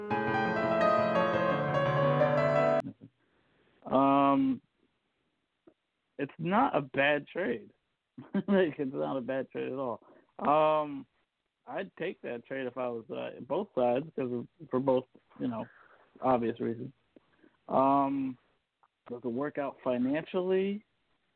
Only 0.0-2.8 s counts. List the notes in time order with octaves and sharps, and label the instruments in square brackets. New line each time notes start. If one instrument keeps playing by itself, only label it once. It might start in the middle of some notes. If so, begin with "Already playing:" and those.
Already playing: [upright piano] G#3
A2 G#5
A2
G5
F3
E5
A2
E5
F3 D#5
A2
F3 C#5
A2 C5
D3 C5
D2
C#5
D2
C#5
B3
D3 D5
D2 E5
B3 E5